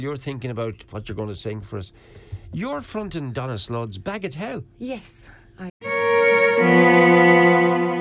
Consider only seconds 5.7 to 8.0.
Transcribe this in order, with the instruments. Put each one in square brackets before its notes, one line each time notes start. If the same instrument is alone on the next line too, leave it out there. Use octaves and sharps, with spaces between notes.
[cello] A#4 C#5
F3 B3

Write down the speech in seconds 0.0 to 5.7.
you're thinking about what you're going to sing for us. You're fronting Donna Sludds Bagatelle. Yes, I